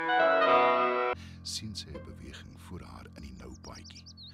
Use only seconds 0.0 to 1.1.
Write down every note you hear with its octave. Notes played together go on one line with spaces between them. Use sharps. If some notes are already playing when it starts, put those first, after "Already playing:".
Already playing: E3
F#5
F#2 E5
D#5
B2 E5
B2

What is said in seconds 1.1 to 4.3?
sien sy 'n beweging voor haar in die nou paadjie.